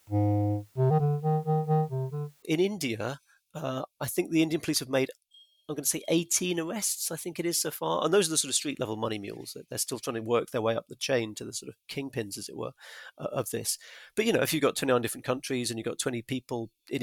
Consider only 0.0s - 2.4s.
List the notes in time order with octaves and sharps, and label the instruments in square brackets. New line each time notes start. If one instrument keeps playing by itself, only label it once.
[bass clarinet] G#2
C3
D#3
D3
D#3
D#3
D#3
C3
D3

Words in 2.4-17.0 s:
In India, uh, I think the Indian police have made I'm going to say 18 arrests, I think it is so far. And those are the sort of street level money mules. They're still trying to work their way up the chain to the sort of kingpins, as it were, uh, of this. But, you know, if you've got 29 different countries and you've got 20 people in